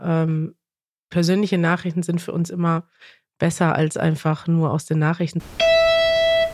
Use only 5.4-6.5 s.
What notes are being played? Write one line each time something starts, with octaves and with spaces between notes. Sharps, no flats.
E5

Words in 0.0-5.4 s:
ähm, persönliche Nachrichten sind für uns immer besser, als einfach nur aus den Nachrichten